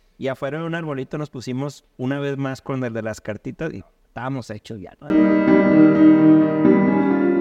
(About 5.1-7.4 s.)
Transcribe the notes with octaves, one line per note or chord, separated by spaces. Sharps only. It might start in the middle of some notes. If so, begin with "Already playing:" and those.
Already playing: G3 A#3 D#4
D#4
G3
D#3
D#4
D#3
D#3
G3
C#4
F4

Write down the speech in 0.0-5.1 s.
Y afuera de un arbolito nos pusimos una vez más con el de las cartitas y estábamos hechos ya, ¿no?